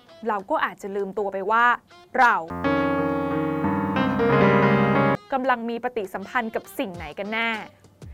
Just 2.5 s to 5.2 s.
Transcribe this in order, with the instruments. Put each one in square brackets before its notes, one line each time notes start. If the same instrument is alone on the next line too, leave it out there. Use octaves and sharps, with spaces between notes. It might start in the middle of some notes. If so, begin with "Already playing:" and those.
Already playing: [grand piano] F2
D#3 C#4
D#3
D#3
G2
C#2 C4
A#3
C#3 G#3
G3
C#2 G#3
C#3 C#4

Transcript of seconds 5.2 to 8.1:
กำลังมีปฏิสัมพันธ์กับสิ่งไหนกันแน่